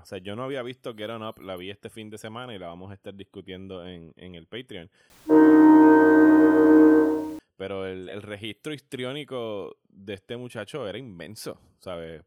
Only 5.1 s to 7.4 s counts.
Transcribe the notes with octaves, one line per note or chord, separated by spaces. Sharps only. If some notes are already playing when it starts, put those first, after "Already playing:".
F#2 D#3 D4 D#4